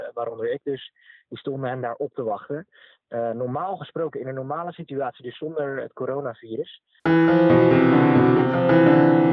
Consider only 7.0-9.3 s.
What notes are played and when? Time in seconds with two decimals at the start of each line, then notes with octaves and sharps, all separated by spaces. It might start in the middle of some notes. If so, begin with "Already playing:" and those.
7.06 E3
7.28 F3
7.50 B2
7.71 C3
7.92 D3
8.15 B2
8.36 C3
8.53 F3
8.69 E3
8.86 D3